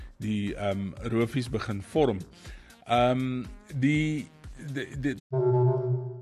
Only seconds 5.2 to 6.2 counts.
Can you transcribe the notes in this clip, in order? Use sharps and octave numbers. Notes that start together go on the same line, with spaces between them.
C3
B2
B2
C3
B2